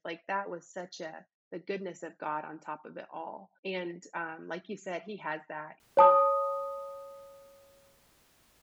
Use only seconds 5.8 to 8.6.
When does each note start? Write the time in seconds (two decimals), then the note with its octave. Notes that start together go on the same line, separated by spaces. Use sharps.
5.97 C#5 A5 D#6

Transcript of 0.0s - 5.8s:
Like that was such a, the goodness of God on top of it all. And um, like you said, He has that.